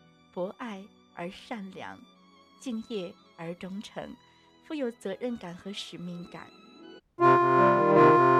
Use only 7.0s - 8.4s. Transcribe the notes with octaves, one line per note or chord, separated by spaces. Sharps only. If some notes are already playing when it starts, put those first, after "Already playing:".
C3 F4
C3
G3
D#3
C3 F4
C3